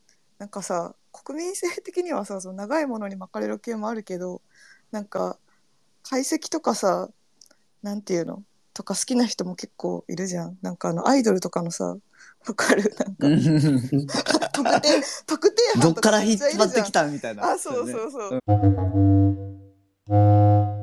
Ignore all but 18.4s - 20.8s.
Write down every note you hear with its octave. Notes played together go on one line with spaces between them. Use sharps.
G#2
G2
F#2
G2
G#2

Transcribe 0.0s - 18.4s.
なんかさ、国民性的にはさ、その長いものに巻かれる系もあるけど、なんか、解析とかさ、なんていうの？とか好きな人も結構いるじゃん。なんかあの、アイドルとかのさ、わかる？なんか、うん特定、特定 どっから引っ張ってきたみたいな。あ、そうそうそう。